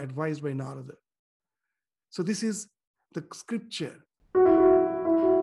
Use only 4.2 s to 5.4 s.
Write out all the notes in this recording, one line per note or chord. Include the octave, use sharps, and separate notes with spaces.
F#4
E4
F#4
E4
F#4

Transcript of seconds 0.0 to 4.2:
advised by Narada. So, this is the scripture